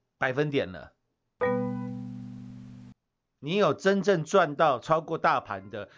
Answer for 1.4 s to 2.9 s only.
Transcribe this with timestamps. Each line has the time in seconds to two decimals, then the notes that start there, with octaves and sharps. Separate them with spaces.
1.41 B2 G3 B3 B4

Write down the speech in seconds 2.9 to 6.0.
你有真正赚到超过大盘的？